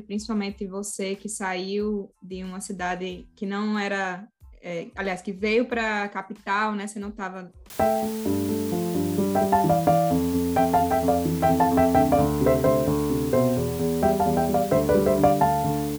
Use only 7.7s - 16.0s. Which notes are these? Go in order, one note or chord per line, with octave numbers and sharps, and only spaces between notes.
A3 E5 G5
A3
G2
A3
F3
G2
G3
E5 G5
G3
F5 A5
E3
D5 F5
E3 D5 F5
F2
F2
F2 E5 G5
F5 A5
F2
E5 G5
F2
D5 F5
E3
E5 G5
F2
F5 A5
F2
E5 G5
D2 E5 G5
D5 F5
D2
C3
C5 E5
D2 C5 E5
D2
C3
B2 C5 E5
E2
E2
G3 E5 G5
F5 A5
E2
E5 G5
G3
D5 F5
D2 C5 E5
B4 D5
G3
C5 E5
D3
D5 F5
D2 F5 A5
D2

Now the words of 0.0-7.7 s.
principalmente você que saiu de uma cidade que não era, é, aliás, que veio para a capital, né? Você não estava,